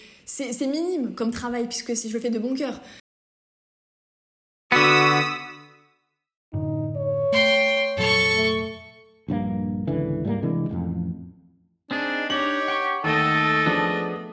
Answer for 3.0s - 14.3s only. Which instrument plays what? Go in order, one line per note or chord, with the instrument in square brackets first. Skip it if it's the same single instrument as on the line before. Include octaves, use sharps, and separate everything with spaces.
[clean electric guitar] D3 B3 [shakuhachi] F#4 [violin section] D#6 E6 B6
[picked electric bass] F#2 A2 D3 [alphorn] D#4
[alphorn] C#5
[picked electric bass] A3 [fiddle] G5 C6
[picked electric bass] F1 A#2 F#3 [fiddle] A4 C#6
[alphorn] A3
[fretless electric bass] A#1 G2 F3 A#3
G#1 C#2 D3 E3
G#2 G3 G#3 A#3
C3 E3 G#3 D4
E1 A1 F2
[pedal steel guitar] C4 D#4 G#4 [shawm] D4
[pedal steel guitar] D4 D#4 [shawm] G4 [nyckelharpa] C#5 [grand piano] F#7
[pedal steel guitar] F#5 G5 C#6
[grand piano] D#2 [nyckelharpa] A3 D#5 [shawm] A4
[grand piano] F3 D4 [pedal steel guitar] B3 G#4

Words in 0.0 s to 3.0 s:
c'est minime comme travail puisque je le fais de bon cœur.